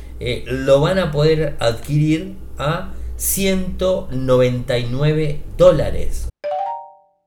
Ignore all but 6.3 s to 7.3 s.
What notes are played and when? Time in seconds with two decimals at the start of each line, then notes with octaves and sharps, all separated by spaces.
6.44 D5
6.51 F#5
6.59 G5
6.66 A#5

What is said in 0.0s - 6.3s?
eh, lo van a poder adquirir a 199 dólares.